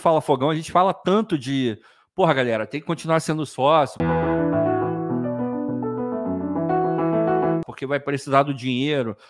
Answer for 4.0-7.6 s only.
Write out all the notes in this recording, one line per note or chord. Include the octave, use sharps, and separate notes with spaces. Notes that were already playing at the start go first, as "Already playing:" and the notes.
Already playing: E2
B4
E3
D4
A2
F#4
E3
F#4
B2
D5
B3
D4
B2
A4
B3
A3
F#2
D4
E3
F#4
E3
E3
A3
F#4
E3